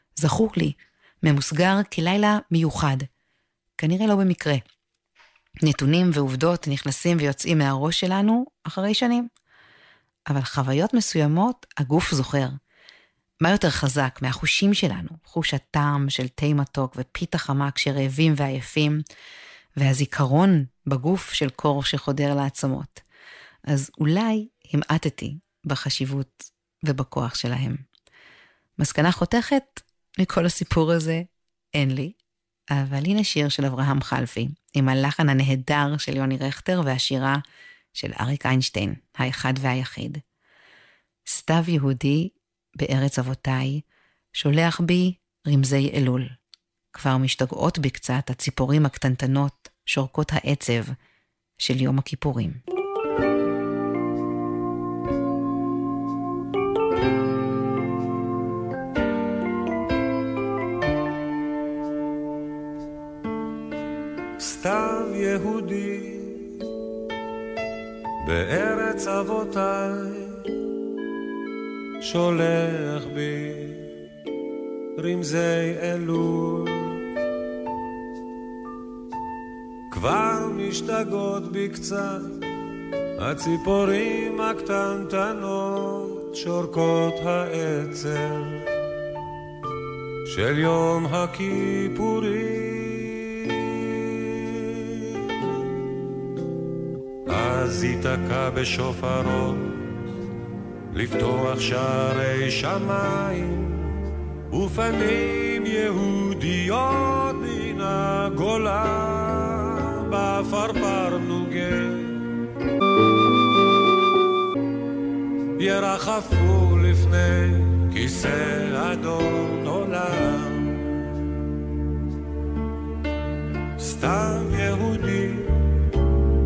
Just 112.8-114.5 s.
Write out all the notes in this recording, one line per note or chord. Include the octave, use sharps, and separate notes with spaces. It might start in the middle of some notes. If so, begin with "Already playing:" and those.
Already playing: G3 B3 D6
A2
B3
G3
F#4
F#4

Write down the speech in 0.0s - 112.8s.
זכור לי, ממוסגר כלילה מיוחד. כנראה לא במקרה. נתונים ועובדות נכנסים ויוצאים מהראש שלנו אחרי שנים. אבל חוויות מסוימות הגוף זוכר. מה יותר חזק מהחושים שלנו? חוש הטעם של תה מתוק ופיתה חמה כשרעבים ועייפים, והזיכרון בגוף של קור שחודר לעצמות. אז אולי המעטתי בחשיבות ובכוח שלהם. מסקנה חותכת מכל הסיפור הזה אין לי, אבל הנה שיר של אברהם חלפי, עם הלחן הנהדר של יוני רכטר והשירה של אריק איינשטיין, האחד והיחיד. סתיו יהודי בארץ אבותיי, שולח בי רמזי אלול. כבר משתגעות בי קצת הציפורים הקטנטנות, שורקות העצב, של יום הכיפורים. אבותיי שולח בי רמזי אלול. כבר משתגעות בי קצת הציפורים הקטנטנות שורקות העצר של יום הכיפורים אז ייתקע בשופרו לפתוח שערי שמיים ופנים יהודיות מן הגולה בפרפר נוגה